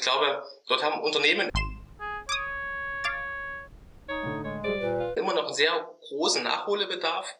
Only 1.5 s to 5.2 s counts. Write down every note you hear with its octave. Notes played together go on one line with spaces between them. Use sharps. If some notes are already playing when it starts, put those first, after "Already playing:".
G#1 C6 E7
G#4
C#5 D6 D#6
F5 D6 A6
D#4 C#5
A2 D3
G#3 C#5
G3 G#4 C5 D5
A#2 B4
F4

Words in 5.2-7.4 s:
immer noch einen sehr großen Nachholbedarf,